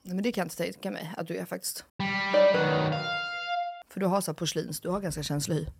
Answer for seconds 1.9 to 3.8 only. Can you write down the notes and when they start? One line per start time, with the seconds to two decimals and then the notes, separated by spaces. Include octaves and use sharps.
2.00 G3
2.33 D#4 D5
2.54 D#3 F#3 B4
2.92 F5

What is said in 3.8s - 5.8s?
För du har så porslins, du har ganska känslig hy.